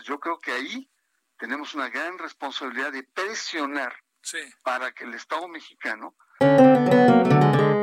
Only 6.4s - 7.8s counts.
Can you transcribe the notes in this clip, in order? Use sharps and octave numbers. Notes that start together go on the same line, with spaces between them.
D3 C#4
C4
D3
B3
F#3
B3
F#3 A#3
A3
D3
G#3
D3
G#3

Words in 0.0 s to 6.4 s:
Yo creo que ahí tenemos una gran responsabilidad de presionar para que el Estado mexicano